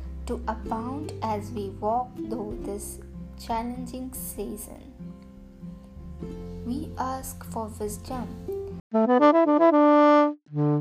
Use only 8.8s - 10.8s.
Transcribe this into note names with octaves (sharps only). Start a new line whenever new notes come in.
A3
B3
D4
E4
D4
E4
D4
D3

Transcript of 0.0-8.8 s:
to abound as we walk through this challenging season. We ask for wisdom